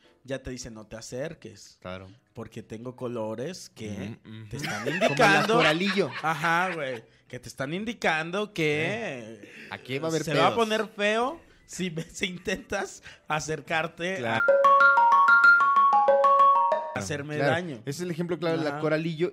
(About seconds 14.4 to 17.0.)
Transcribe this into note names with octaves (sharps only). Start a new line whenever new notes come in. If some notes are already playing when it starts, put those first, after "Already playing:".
Already playing: F6
C#5
C#6
F6
A#5
C#6
F6
F6
C#6
C#6
G#5
C#5
C#6
C#6
A#5
D#5